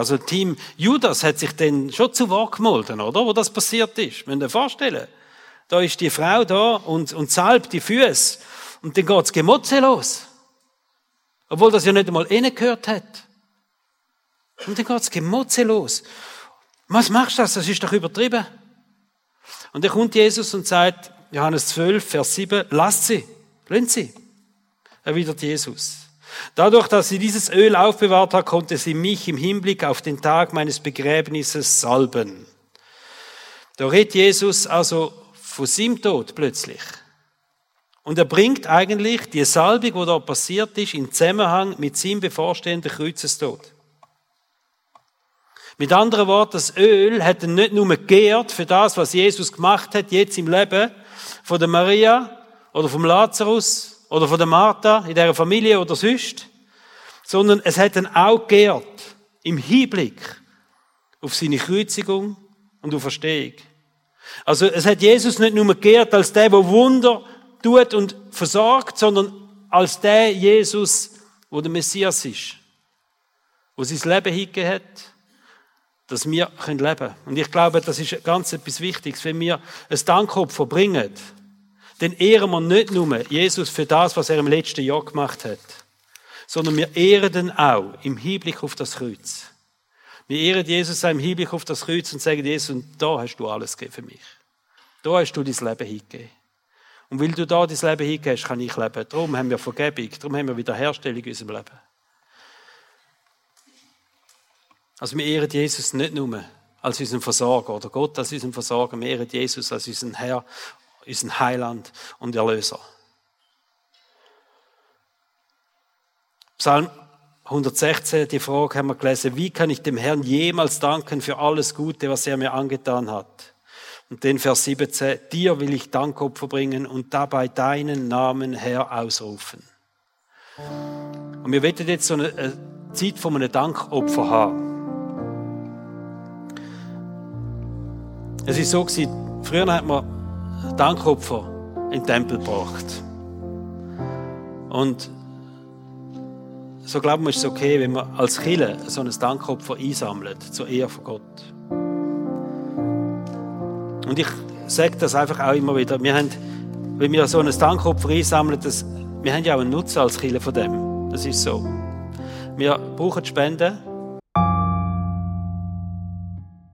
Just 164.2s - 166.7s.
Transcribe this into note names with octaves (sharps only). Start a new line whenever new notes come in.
C2 F#2 F3 F5 G#5 D6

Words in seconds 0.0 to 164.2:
Also Team Judas hat sich dann schon zu Wort gemolden, oder? Wo das passiert ist. Müsst ihr vorstellen. Da ist die Frau da und, und salbt die Füße. Und dann geht's Gemotze los. Obwohl das ja nicht einmal gehört hat. Und dann geht's Gemotze los. Was machst du das? Das ist doch übertrieben. Und dann kommt Jesus und sagt, Johannes 12, Vers 7, lasst sie, lasst sie. Erwidert Jesus. Dadurch, dass sie dieses Öl aufbewahrt hat, konnte sie mich im Hinblick auf den Tag meines Begräbnisses salben. Da redet Jesus also von seinem Tod plötzlich. Und er bringt eigentlich die Salbung, die da passiert ist, in Zusammenhang mit seinem bevorstehenden Kreuzestod. Mit anderen Worten, das Öl hat er nicht nur geehrt für das, was Jesus gemacht hat, jetzt im Leben, von der Maria oder vom Lazarus oder von der Martha in der Familie oder sonst, sondern es hat ihn auch geehrt im Hinblick auf seine Kreuzigung und auf Verstehung. Also es hat Jesus nicht nur geehrt als der, der Wunder tut und versorgt, sondern als der Jesus, wo der Messias ist, wo sein Leben hingegeben hat, dass wir leben können. Und ich glaube, das ist ganz etwas Wichtiges. Wenn wir ein Dankopfer bringen, dann ehren wir nicht nur Jesus für das, was er im letzten Jahr gemacht hat, sondern wir ehren ihn auch im Hinblick auf das Kreuz. Wir ehren Jesus auch im Hinblick auf das Kreuz und sagen, Jesus, da hast du alles gegeben für mich. Da hast du dein Leben hingegeben. Und weil du da dein Leben hingegeben hast, kann ich leben. Darum haben wir Vergebung, darum haben wir Wiederherstellung in unserem Leben. Also wir ehren Jesus nicht nur als unseren Versorger oder Gott als unseren Versorger, wir ehren Jesus als unseren Herr, unseren Heiland und Erlöser. Psalm 116, die Frage haben wir gelesen, wie kann ich dem Herrn jemals danken für alles Gute, was er mir angetan hat? Und den Vers 17, dir will ich Dankopfer bringen und dabei deinen Namen Herr ausrufen. Und wir werden jetzt so eine Zeit von einem Dankopfer haben. Es ist so gewesen, früher hat man Dankopfer in den Tempel gebracht. Und so glauben wir, ist es okay, wenn man als Killer so ein Dankopfer einsammelt, zur Ehre von Gott. Und ich sage das einfach auch immer wieder. Wir haben, wenn wir so ein Dankopfer einsammeln, das, wir haben ja auch einen Nutzen als Killer von dem. Das ist so. Wir brauchen Spenden.